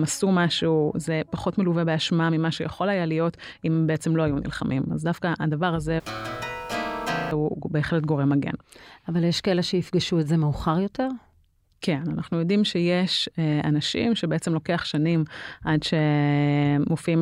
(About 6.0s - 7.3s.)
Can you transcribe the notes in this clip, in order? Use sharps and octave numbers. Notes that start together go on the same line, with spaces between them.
A2 C4 F#4
B2 E4
B4 A#5
G3 A3 A#3 D#4 E4 B4
E2 C#3 B3 G4 C5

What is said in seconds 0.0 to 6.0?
עשו משהו, זה פחות מלווה באשמה ממה שיכול היה להיות אם בעצם לא היו נלחמים. אז דווקא הדבר הזה